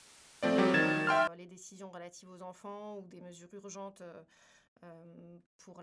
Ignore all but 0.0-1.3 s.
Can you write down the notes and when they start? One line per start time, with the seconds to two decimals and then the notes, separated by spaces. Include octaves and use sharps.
0.43 F3 A3 C4 D5
0.58 F#3 G3 G4
0.74 D#3 G#6 A6 E7
1.07 E5 G5 C6 F6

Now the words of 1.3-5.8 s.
les décisions relatives aux enfants ou des mesures urgentes pour